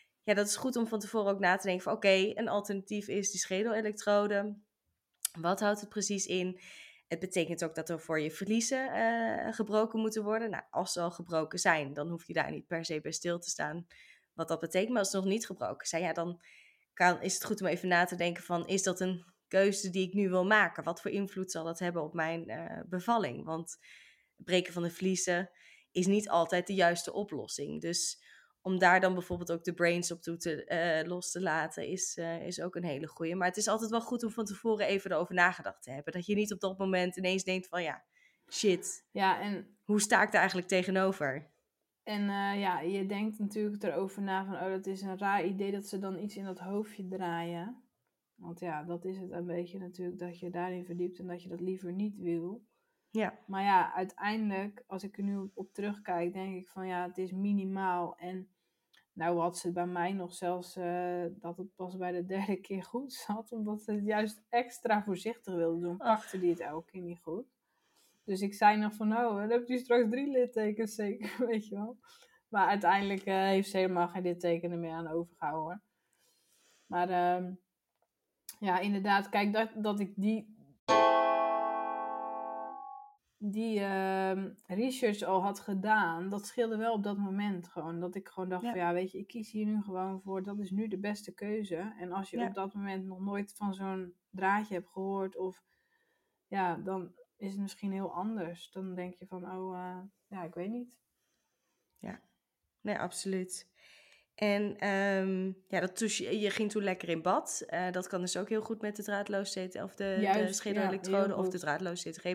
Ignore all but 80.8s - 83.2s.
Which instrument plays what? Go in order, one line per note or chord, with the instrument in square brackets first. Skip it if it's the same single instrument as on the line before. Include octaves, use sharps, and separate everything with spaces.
[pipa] A3 A4 [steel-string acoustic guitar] C4 E4 G#4 [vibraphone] G5 G#5 C#6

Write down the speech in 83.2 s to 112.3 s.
die uh, research al had gedaan, dat scheelde wel op dat moment gewoon. Dat ik gewoon dacht ja. van ja, weet je, ik kies hier nu gewoon voor, dat is nu de beste keuze. En als je ja. op dat moment nog nooit van zo'n draadje hebt gehoord of ja, dan is het misschien heel anders. Dan denk je van, oh, uh, ja, ik weet niet. Ja, nee, absoluut. En um, ja, dat toes, je ging toen lekker in bad. Uh, dat kan dus ook heel goed met de draadloze CT of de, de schedelelektrode ja, of de draadloze CTG.